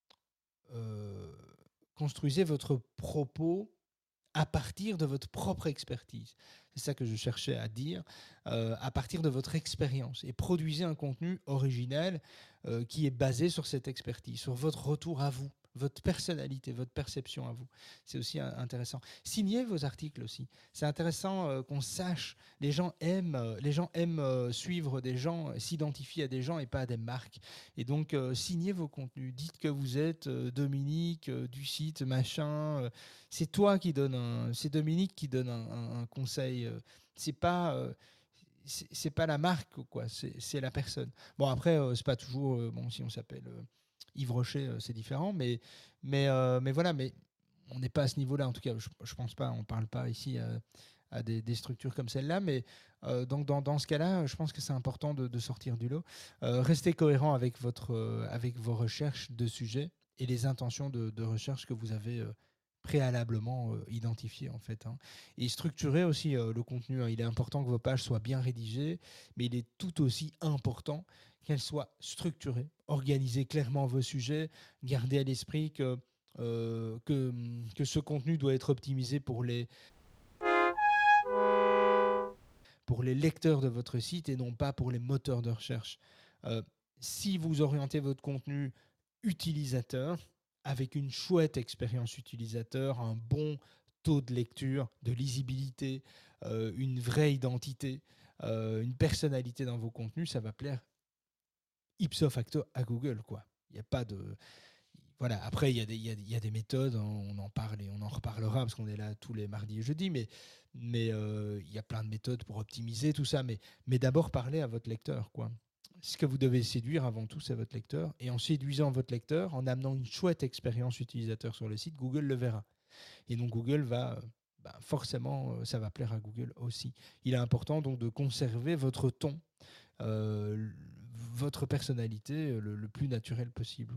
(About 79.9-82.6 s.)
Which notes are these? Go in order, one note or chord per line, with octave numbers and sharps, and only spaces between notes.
D#4 F4 G#4 C5
G#5
G#3 G4 B4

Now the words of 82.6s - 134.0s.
pour les lecteurs de votre site et non pas pour les moteurs de recherche. Euh, si vous orientez votre contenu utilisateur avec une chouette expérience utilisateur, un bon de lecture, de lisibilité, euh, une vraie identité, euh, une personnalité dans vos contenus, ça va plaire ipso facto à Google. quoi. Il a pas de voilà, après, il y, a des, il, y a, des méthodes, on en parle et on en reparlera parce qu'on est là tous les mardis et jeudis, mais, mais euh, il y a plein de méthodes pour optimiser tout ça. Mais, mais d'abord, parlez à votre lecteur. quoi. Ce que vous devez séduire avant tout, c'est votre lecteur. Et en séduisant votre lecteur, en amenant une chouette expérience utilisateur sur le site, Google le verra. Et donc, Google va. Bah, forcément, euh, ça va plaire à Google aussi. Il est important donc de conserver votre ton, euh, votre personnalité le, le plus naturel possible.